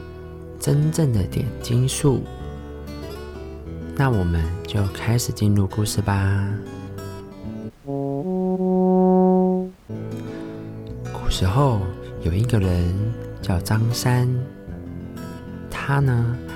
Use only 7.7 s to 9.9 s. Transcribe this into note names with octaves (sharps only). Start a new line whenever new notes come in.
C#3
F#3
F#3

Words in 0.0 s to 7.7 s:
《真正的点金术》。那我们就开始进入故事吧。